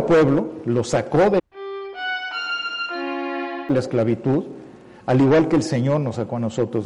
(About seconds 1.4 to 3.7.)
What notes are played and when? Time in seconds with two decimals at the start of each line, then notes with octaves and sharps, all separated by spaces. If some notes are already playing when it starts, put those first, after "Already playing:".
1.54 G4
1.95 F#5
2.33 F6
2.91 C#4 F4